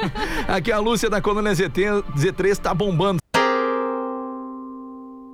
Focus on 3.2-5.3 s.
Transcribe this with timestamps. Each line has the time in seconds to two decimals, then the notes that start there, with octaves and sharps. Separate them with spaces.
3.34 C4 G4 G#4 A#4 C5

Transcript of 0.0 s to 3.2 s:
Aqui a Lúcia da Colônia ZT, Z3 tá bombando.